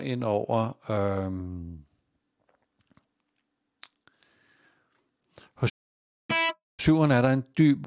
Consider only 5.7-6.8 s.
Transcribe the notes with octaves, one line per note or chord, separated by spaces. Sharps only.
E4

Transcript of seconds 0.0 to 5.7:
ind over. Øhm, hos